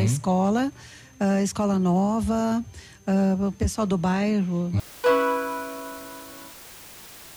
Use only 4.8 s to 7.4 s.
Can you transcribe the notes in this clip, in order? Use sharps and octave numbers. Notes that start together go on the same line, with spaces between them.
C#4 E4 B4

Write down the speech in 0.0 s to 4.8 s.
escola, a escola nova, ah, o pessoal do bairro, Uhum.